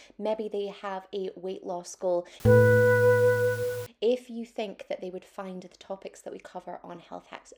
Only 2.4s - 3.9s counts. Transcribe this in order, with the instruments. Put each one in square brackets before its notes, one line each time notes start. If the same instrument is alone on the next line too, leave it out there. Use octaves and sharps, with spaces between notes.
[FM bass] A2 [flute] B4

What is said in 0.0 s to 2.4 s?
Maybe they have a weight loss goal.